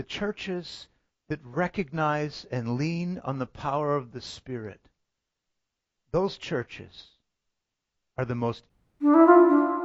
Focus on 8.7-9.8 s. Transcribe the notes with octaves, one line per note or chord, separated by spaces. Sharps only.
D4
E4
F4
D4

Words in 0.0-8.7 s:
churches that recognize and lean on the power of the Spirit, those churches are the most